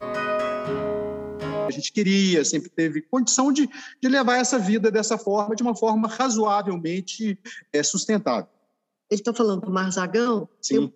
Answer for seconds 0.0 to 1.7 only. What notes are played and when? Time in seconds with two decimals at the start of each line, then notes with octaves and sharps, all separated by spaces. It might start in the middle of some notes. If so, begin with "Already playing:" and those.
Already playing: B2 G#3 B3 C#4 C#5
0.14 B4 D#5
0.39 C#5 E5
0.65 E2 C#3 G#3
1.39 D#3 G#3 C#4 E4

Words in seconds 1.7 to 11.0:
a gente queria, sempre teve condição de, de levar essa vida dessa forma, de uma forma razoavelmente é, sustentável. Ele está falando do Marzagão, Sim.